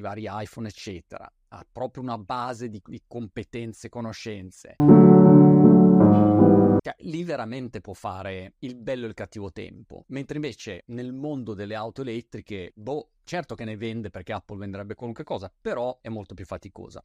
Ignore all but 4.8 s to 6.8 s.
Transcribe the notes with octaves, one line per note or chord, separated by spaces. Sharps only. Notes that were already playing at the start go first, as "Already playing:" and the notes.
Already playing: D3
F#3 A3
D3
F#3 A3
G#2
E3 G3 B3